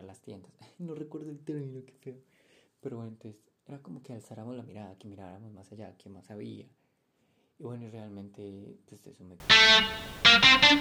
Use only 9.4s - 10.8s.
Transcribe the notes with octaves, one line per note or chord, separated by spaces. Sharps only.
A3
A#3
C4
D4